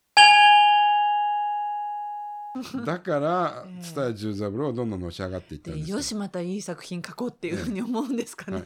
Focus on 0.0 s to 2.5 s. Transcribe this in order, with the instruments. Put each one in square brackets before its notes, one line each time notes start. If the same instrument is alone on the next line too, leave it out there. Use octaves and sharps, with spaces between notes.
[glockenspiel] G#5 G#6 F7 G7